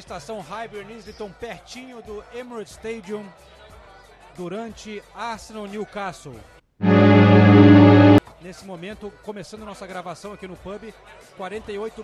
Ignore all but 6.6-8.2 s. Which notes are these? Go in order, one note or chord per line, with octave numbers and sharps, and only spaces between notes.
G#2 F#3 D4 G#4